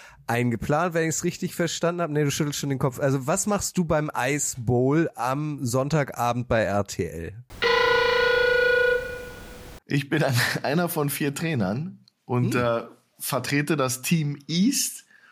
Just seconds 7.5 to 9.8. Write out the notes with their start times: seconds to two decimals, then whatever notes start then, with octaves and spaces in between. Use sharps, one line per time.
7.64 A#4 B4